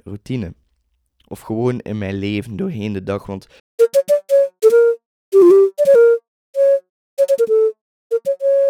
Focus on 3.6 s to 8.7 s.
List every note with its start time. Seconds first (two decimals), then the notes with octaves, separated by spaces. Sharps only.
3.79 A#4
3.94 C#5
4.09 D5
4.31 C#5
4.63 A4
4.71 A#4
5.33 G4
5.42 F4
5.51 G4
5.79 D5
5.86 C#5
5.95 A#4
6.56 C#5
7.18 C#5
7.29 C#5
7.39 A#4
7.48 A4
8.11 A#4
8.26 C#5
8.42 C#5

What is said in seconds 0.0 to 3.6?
routine. Of gewoon in mijn leven doorheen de dag. Want